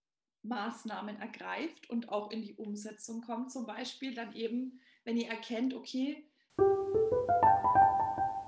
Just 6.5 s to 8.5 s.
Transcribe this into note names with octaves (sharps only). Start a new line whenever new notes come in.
G4
A4
B4
F5
A5
G5
B5
G5
A5
A5
G5